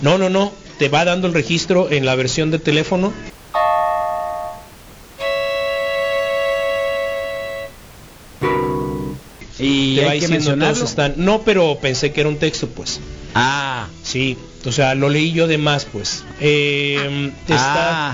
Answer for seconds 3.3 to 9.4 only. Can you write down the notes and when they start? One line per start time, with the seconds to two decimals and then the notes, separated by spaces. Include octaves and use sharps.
3.54 D#5 F5 A5 C#6 D#6
5.19 C#5 E5
8.41 C2 D3 F#4 A#4 B4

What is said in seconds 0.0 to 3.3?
No, no, no. Te va dando el registro en la versión de teléfono.